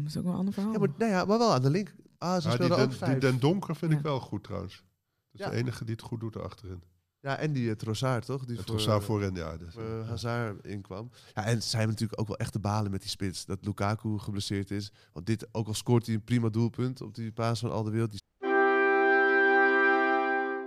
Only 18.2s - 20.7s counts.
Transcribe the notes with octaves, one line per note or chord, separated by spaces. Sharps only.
C4 E4 G4